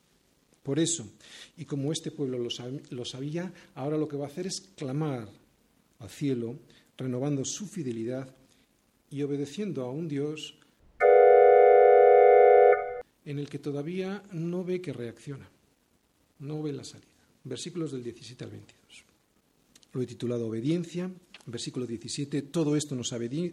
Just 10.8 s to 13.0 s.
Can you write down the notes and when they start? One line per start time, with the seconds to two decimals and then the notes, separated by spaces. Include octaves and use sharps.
11.01 G#4 A#4 B4 D5 F5 F#5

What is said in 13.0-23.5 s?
en el que todavía no ve que reacciona, no ve la salida. Versículos del 17 al 22. Lo he titulado Obediencia, versículo 17, todo esto nos ha,